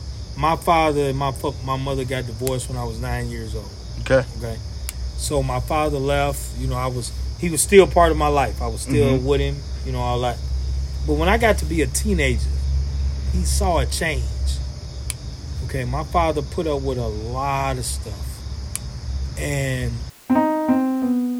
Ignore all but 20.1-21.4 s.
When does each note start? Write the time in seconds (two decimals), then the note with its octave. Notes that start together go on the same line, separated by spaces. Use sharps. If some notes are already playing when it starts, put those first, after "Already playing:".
20.30 C4
20.35 D#4
20.68 C4
21.02 B3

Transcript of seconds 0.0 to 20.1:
My father and my my mother got divorced when I was nine years old. Okay. Okay, so my father left. You know, I was he was still part of my life. I was still mm-hmm. with him. You know all that. But when I got to be a teenager, he saw a change. Okay, my father put up with a lot of stuff, and